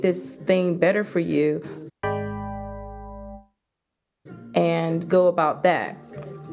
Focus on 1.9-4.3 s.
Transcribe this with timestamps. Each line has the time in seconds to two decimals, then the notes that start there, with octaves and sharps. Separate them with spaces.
2.03 G#1 G#3 D5 G5 B5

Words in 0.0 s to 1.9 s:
this thing better for you,